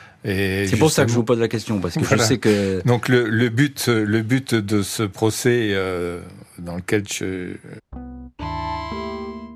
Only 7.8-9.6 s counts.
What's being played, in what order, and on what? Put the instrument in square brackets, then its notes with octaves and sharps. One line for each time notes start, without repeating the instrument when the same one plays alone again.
[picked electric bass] C2 B3
[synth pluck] D2 G2 D#3 [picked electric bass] D4 [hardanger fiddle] E4 C6 [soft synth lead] A5
[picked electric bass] A3 [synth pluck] A#3 [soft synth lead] G4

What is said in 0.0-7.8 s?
C'est pour ça que je vous pose la question parce que je sais que donc le, but le but de ce procès euh, dans lequel je,